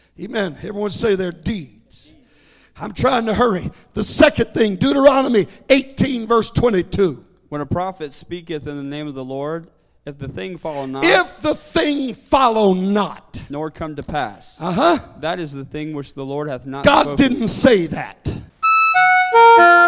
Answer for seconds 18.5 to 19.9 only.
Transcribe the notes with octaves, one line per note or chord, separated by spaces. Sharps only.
E6
F#5
A#4
F4